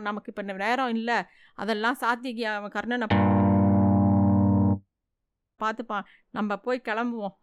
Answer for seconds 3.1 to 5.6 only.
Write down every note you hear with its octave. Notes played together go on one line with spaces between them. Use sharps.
G2 A#2